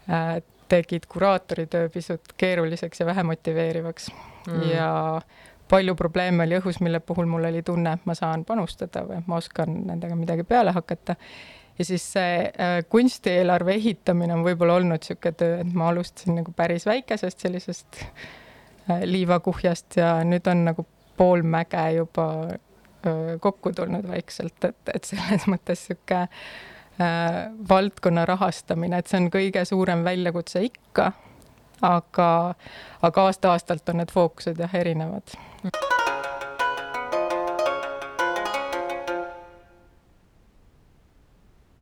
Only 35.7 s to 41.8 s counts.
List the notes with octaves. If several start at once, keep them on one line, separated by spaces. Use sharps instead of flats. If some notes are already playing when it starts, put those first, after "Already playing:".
D#5
C#5
B4
A#4
C#3 G#4
C#3
C#3
C#3 B4
C#3
B3
F3 D#5
F3
C#3
D#5
C#3 C#5
C#3
C#3
F3 B4
G#3
G#4
C#4
F3
C#4
F3